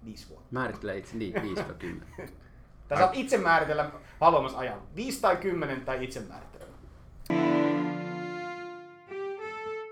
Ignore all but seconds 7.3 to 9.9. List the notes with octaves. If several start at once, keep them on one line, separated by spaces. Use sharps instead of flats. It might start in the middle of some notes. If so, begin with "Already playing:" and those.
Already playing: D3 F3 B3 D4 E4
F4
G4
A4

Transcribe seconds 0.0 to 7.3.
viisi vuotta. Määrittele itse, niin, viisi tai kymmenen. Tai saat itse määritellä haluamas ajan. Viisi tai kymmenen tai itse määritellä.